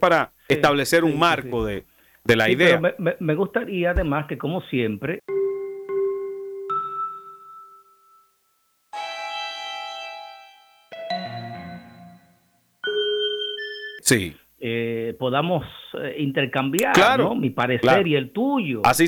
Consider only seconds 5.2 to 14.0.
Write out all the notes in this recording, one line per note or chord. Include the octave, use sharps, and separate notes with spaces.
G4
G4
E6
E5 G5 G#5
E5
F#3 F5
A#2
F2
G#4 F#6 G7
A6